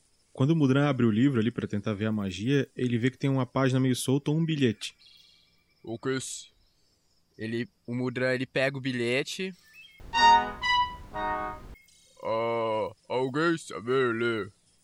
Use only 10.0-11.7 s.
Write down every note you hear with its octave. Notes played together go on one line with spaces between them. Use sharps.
G#3 B3 F#4 A#5
B5
G#3 D#4 F#4 A#5